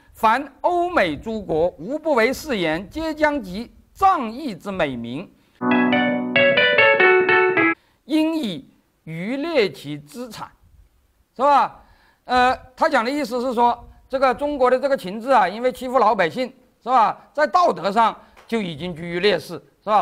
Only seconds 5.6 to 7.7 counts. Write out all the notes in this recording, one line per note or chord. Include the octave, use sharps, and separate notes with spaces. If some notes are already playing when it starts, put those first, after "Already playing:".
Already playing: B2 F#3 B3 D4
E5 G#5
D5 F#5
C#5 E5
B4 D5
A4 C#5
F#4 A4
F#4 A4
E4 G#4